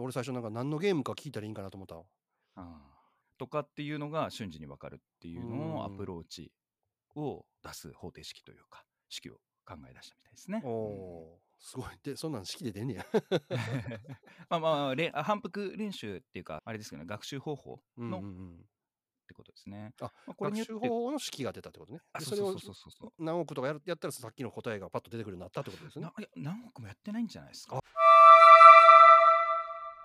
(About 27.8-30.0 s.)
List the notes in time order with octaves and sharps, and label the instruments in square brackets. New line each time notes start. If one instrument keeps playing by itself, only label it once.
[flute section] E5 D6 E6